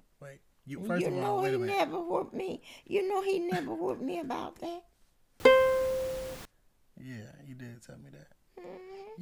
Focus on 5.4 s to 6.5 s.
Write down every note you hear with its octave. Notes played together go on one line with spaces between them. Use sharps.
C5